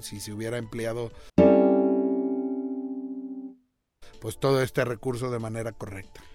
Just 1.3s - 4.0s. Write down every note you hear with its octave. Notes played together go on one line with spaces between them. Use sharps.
G3 C4 C#4 E4 G4 A4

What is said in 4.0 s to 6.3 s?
pues todo este recurso de manera correcta.